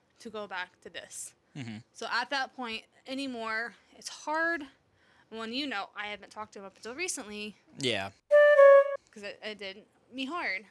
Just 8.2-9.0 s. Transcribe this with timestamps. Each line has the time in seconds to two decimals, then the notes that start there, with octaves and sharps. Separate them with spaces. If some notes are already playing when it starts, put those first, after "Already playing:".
8.31 D5
8.57 C#5